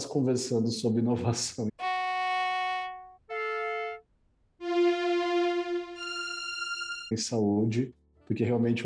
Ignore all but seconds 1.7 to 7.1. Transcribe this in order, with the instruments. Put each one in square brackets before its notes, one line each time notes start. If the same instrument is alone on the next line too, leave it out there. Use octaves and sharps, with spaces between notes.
[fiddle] F#4
[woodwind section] A4 F5
[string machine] F4
F6